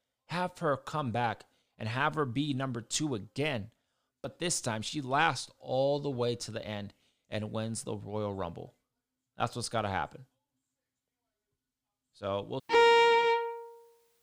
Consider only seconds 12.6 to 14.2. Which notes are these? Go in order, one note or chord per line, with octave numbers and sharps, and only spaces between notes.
A#4